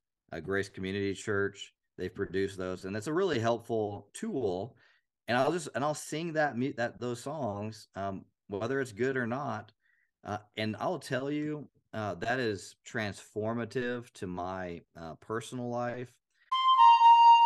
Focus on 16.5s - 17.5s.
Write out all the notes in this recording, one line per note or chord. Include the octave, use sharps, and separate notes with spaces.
C6
A#5
A#5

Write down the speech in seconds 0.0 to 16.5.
a Grace Community Church. They've produced those, and it's a really helpful tool. And I'll just and I'll sing that mute that those songs, um, whether it's good or not. Uh, and I'll tell you, uh, that is transformative to my uh, personal life.